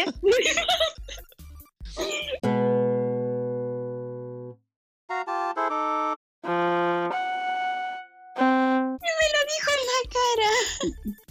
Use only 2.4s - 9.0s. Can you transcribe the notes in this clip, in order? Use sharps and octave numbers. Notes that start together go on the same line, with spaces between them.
B2 G#3 B3
F#4 F5 A#5
F4 G4 A5
E4 G#4 A4 C5
D#4 A4 D6
F3
F#5
C4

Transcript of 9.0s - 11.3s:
lo dijo en la cara.